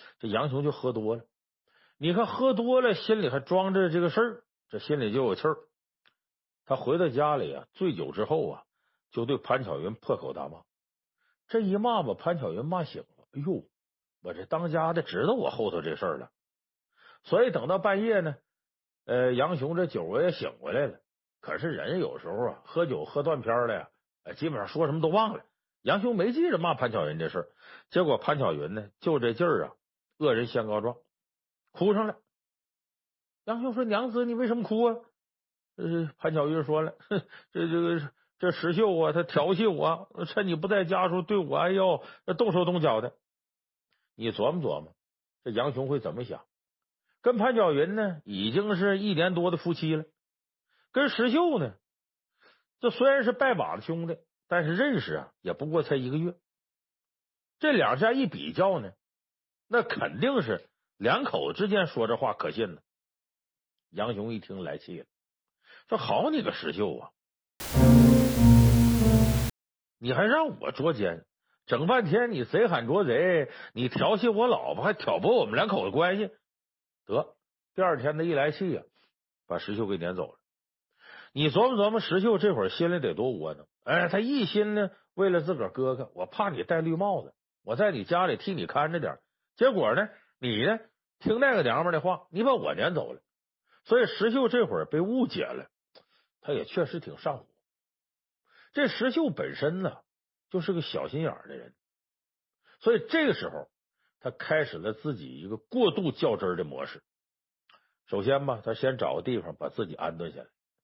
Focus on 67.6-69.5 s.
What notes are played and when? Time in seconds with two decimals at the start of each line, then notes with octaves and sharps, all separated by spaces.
67.72 D2 C3 A#3
68.04 C4
68.36 C2 A#2 A#3
68.67 A#3
68.98 C2 A#2 A3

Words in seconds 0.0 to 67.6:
这杨雄就喝多了。你看喝多了，心里还装着这个事儿，这心里就有气儿。他回到家里啊，醉酒之后啊，就对潘巧云破口大骂。这一骂把潘巧云骂醒了，哎呦！我这当家的知道我后头这事儿了，所以等到半夜呢，呃，杨雄这酒我也醒过来了。可是人有时候啊，喝酒喝断片了呀，基本上说什么都忘了。杨雄没记着骂潘巧云这事儿，结果潘巧云呢，就这劲儿啊，恶人先告状，哭上了。杨雄说：“娘子，你为什么哭啊？”呃，潘巧云说了：“哼，这这个这石秀啊，他调戏我，趁你不在家的时候对我哎呦，动手动脚的。”你琢磨琢磨，这杨雄会怎么想？跟潘巧云呢，已经是一年多的夫妻了。跟石秀呢，这虽然是拜把子兄弟，但是认识啊，也不过才一个月。这两家一比较呢，那肯定是两口子之间说这话可信呢。杨雄一听来气了，说：“好你个石秀啊，